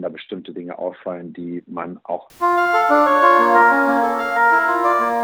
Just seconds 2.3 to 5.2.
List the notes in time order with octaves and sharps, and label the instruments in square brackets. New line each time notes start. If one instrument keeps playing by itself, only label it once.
[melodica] F4
F5
A4
D4
C#5
F4
A#3
A#4
C#4
A#3
A4
F5
A#4
E4
F4
D5
A#3